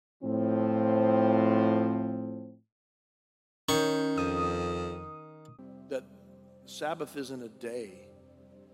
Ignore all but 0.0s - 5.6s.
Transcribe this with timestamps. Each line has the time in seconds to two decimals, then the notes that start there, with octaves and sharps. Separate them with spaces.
0.23 A2 F3 C4
3.69 D#3 C#4 C#6 G6
4.18 F2 D#6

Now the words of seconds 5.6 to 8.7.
that Sabbath isn't a day,